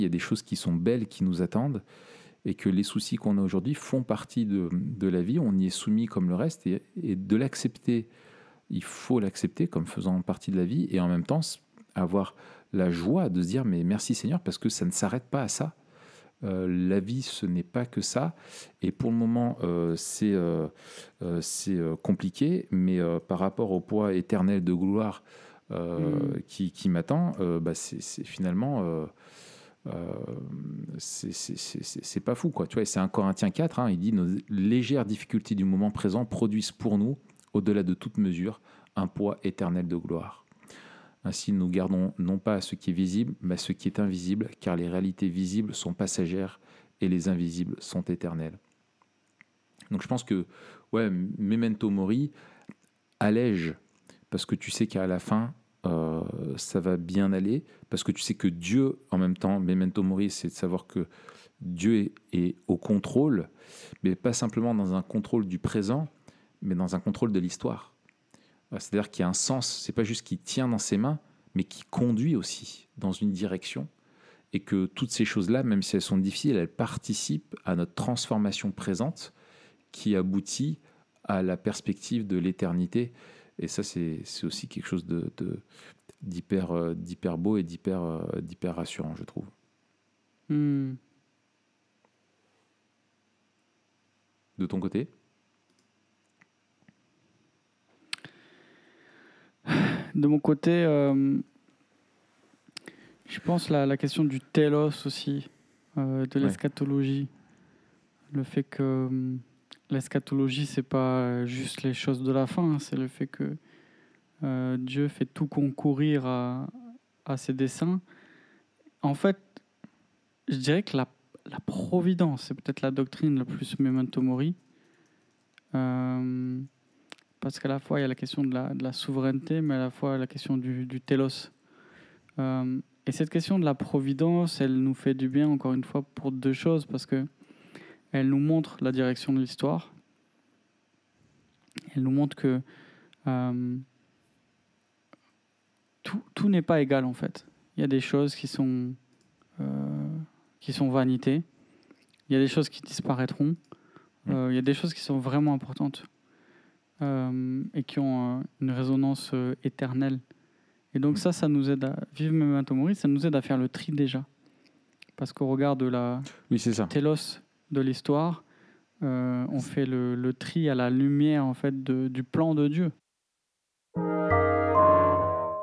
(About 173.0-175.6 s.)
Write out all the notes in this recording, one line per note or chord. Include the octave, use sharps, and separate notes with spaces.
F3 D#4 G#4 A#4
F#2 F5 D6 B6
E2 D3 F#3 D#5 C6
E2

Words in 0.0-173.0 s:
il y a des choses qui sont belles qui nous attendent et que les soucis qu'on a aujourd'hui font partie de, la vie, on y est soumis comme le reste, et, de l'accepter il faut l'accepter comme faisant partie de la vie et en même temps avoir la joie de se dire mais merci Seigneur parce que ça ne s'arrête pas à ça. Euh, la vie, ce n'est pas que ça. Et pour le moment, euh, c'est euh, c'est compliqué, mais par rapport au poids éternel de gloire mm. qui, qui m'attend, bah c'est finalement c'est pas fou quoi tu vois c'est un Corinthien 4 hein, il dit nos légères difficultés du moment présent produisent pour nous au-delà de toute mesure, un poids éternel de gloire. Ainsi, nous gardons non pas ce qui est visible, mais ce qui est invisible, car les réalités visibles sont passagères et les invisibles sont éternelles. Donc je pense que ouais, Memento Mori allège, parce que tu sais qu'à la fin, euh, ça va bien aller, parce que tu sais que Dieu, en même temps, Memento Mori, c'est de savoir que Dieu est, au contrôle, mais pas simplement dans un contrôle du présent, mais dans un contrôle de l'histoire. Euh, c'est-à-dire qu'il y a un sens, c'est pas juste qu'il tient dans ses mains, mais qui conduit aussi dans une direction, et que toutes ces choses-là, même si elles sont difficiles, elles participent à notre transformation présente qui aboutit à la perspective de l'éternité. Et ça, c'est aussi quelque chose de, d'hyper, euh, d'hyper beau et d'hyper, euh, d'hyper rassurant, je trouve. Hmm. De ton côté? De mon côté, euh, je pense la, la question du telos aussi, euh, de l'eschatologie. Le fait que l'eschatologie, c'est pas juste les choses de la fin, hein, c'est le fait que Dieu fait tout concourir à, à ses desseins. En fait, je dirais que la, la providence, c'est peut-être la doctrine la plus memento mori. Euh, parce qu'à la fois il y a la question de la, de la, souveraineté, mais à la fois la question du, du télos. Euh, et cette question de la providence, elle nous fait du bien, encore une fois, pour deux choses, parce que elle nous montre la direction de l'histoire. Elle nous montre que euh, tout, tout n'est pas égal, en fait. Il y a des choses qui sont, euh, qui sont vanités. Il y a des choses qui disparaîtront. Euh, il y a des choses qui sont vraiment importantes. Euh, et qui ont une résonance éternelle. Et donc ça, ça nous aide à vivre Memento Mori, ça nous aide à faire le tri déjà. Parce qu'au regard de la oui, ça. télos de l'histoire, on fait le, le, tri à la lumière en fait de, du plan de Dieu.